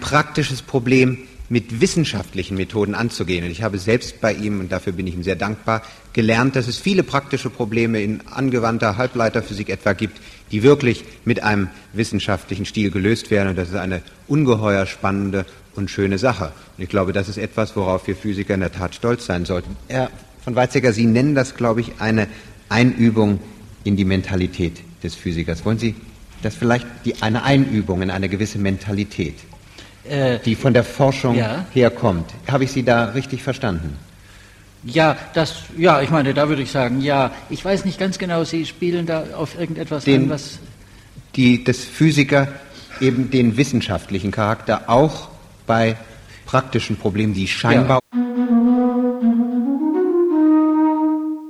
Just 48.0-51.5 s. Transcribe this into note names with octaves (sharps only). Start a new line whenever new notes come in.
B3
B3
A#3
B3
A#3
B3
B3
C#4
D#4
F#4
F4
D#4